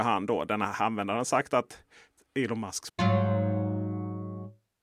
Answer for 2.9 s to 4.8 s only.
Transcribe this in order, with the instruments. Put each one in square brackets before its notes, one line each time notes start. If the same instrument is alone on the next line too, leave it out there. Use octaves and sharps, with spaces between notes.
[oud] G#2 F#3 F4